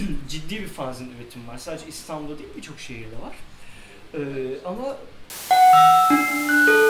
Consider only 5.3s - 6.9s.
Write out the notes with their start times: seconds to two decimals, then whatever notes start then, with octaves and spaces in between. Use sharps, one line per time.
5.51 F#5
5.73 E6
6.10 D4
6.49 F#6
6.67 A4